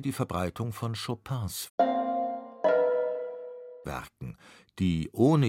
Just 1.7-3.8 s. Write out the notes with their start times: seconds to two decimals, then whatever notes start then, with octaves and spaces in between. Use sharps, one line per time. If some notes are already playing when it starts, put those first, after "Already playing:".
1.79 A#3 C4 F5
2.64 A#4 B4 D#5 E5 B5